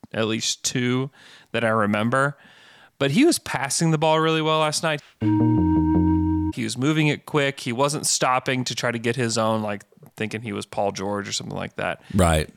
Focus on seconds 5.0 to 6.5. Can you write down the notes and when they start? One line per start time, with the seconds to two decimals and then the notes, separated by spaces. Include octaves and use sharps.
5.22 A2 D#4
5.40 A#2
5.58 F2
5.76 E2
5.95 F2